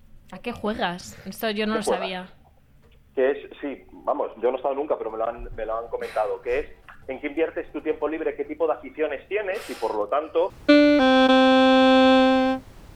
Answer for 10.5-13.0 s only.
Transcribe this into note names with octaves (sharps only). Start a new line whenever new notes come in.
D4
C4
C4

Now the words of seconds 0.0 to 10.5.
¿A qué juegas? Esto yo no ¿Qué lo juegas? sabía. Que es, sí, vamos, yo no he estado nunca, pero me lo han, me lo han comentado, que es en qué inviertes tu tiempo libre, qué tipo de aficiones tienes y por lo tanto